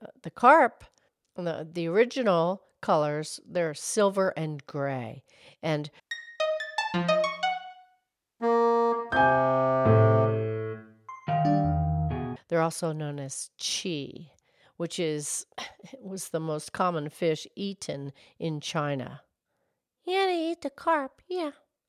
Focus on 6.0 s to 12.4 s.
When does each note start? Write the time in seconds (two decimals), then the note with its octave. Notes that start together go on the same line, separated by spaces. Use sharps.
6.11 A#6
6.40 D#5
6.60 A6
6.78 A5
6.94 F3
7.08 D#5
7.24 C#6
7.43 F#5
8.42 A#3
9.12 C3 G#5 G6
9.85 A2
11.09 C6
11.28 D#3 F5
11.45 G3 D4 G4
11.64 E2
12.11 B2 G#4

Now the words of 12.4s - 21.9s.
they're also known as chi, which is was the most common fish eaten in China. Yeah, they eat the carp, yeah.